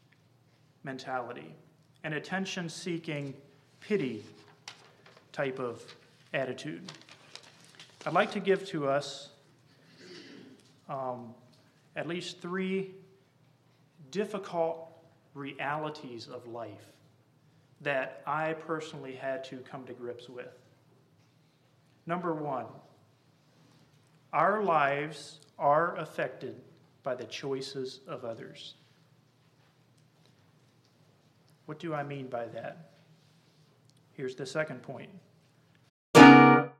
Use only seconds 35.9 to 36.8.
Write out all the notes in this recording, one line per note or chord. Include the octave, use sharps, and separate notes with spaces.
C#3 B3 D#4 A#4 D5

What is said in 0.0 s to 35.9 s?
mentality, an attention seeking, pity type of attitude. I'd like to give to us um, at least three difficult realities of life that I personally had to come to grips with. Number one, our lives are affected by the choices of others. What do I mean by that? Here's the second point